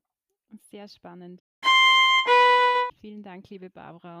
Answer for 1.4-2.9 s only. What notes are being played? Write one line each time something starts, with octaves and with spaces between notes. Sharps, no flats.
C6
B4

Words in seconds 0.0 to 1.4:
Sehr spannend.